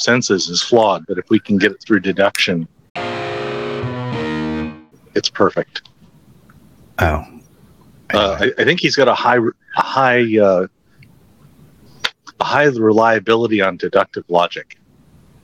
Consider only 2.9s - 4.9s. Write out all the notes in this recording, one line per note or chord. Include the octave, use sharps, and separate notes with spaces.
F4 G#4 C5 F5
B2
A#3 D#4 A#4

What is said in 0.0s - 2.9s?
senses is flawed, but if we can get it through deduction,